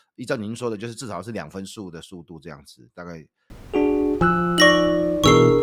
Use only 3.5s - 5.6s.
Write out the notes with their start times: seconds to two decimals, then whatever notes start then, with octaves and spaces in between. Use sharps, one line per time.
3.74 D4 F#4 G#4
4.21 F3 G#5 E6 F#6
4.58 D#4 D5 C#6 A#6 F#7
5.24 B2 E3 D4 G#4 A#4 C#6 E6 C7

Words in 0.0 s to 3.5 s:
依照您说的，就是至少是两分速的速度这样子，大概